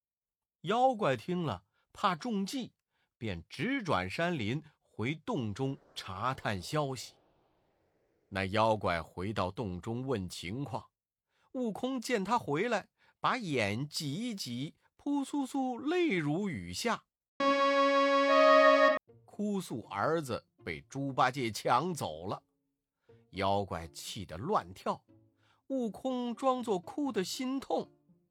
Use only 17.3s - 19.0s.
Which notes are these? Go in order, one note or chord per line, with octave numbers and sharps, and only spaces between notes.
C#4
D#5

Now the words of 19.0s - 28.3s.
哭诉儿子被猪八戒抢走了。妖怪气得乱跳，悟空装作哭得心痛。